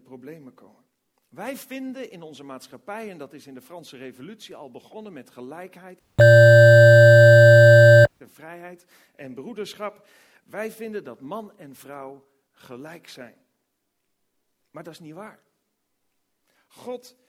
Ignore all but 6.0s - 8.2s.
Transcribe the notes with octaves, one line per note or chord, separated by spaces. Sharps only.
A#2 D5 G6